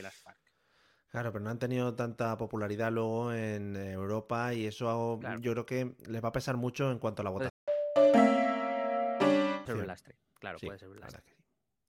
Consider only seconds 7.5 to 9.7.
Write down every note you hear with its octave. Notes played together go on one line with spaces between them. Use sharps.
D5
D4 C#5 E5
A3 A#3 C4 C#4 E5
G3 C#4 D4